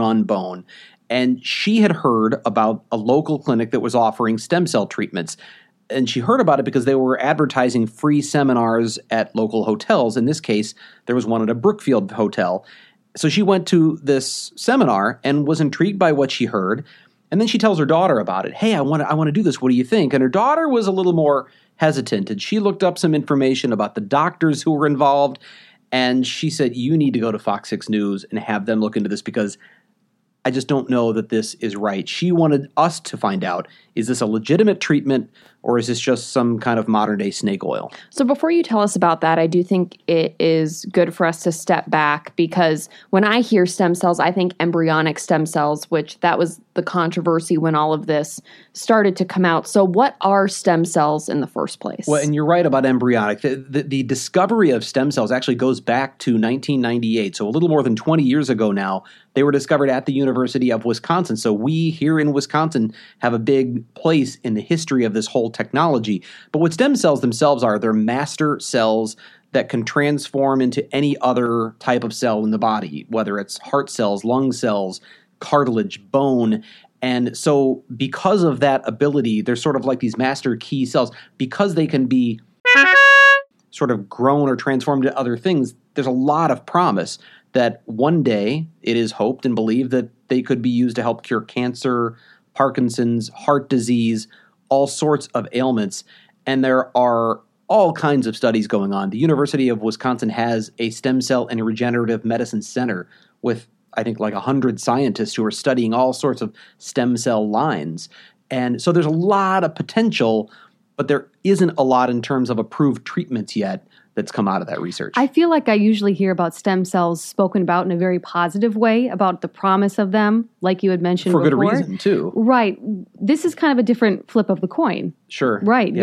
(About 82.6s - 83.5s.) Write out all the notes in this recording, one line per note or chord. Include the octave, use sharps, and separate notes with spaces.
B4
C#4
F#4
C#5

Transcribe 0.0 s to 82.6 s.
on bone. And she had heard about a local clinic that was offering stem cell treatments. And she heard about it because they were advertising free seminars at local hotels. In this case, there was one at a Brookfield hotel. so she went to this seminar and was intrigued by what she heard. And then she tells her daughter about it. Hey, I want to I want to do this. What do you think? And her daughter was a little more hesitant and she looked up some information about the doctors who were involved and she said you need to go to Fox 6 News and have them look into this because I just don't know that this is right. She wanted us to find out is this a legitimate treatment or is this just some kind of modern day snake oil? So, before you tell us about that, I do think it is good for us to step back because when I hear stem cells, I think embryonic stem cells, which that was the controversy when all of this started to come out. So, what are stem cells in the first place? Well, and you're right about embryonic. The, the, the discovery of stem cells actually goes back to 1998, so a little more than 20 years ago now. They were discovered at the University of Wisconsin. So, we here in Wisconsin have a big place in the history of this whole technology. But what stem cells themselves are, they're master cells that can transform into any other type of cell in the body, whether it's heart cells, lung cells, cartilage, bone. And so, because of that ability, they're sort of like these master key cells. Because they can be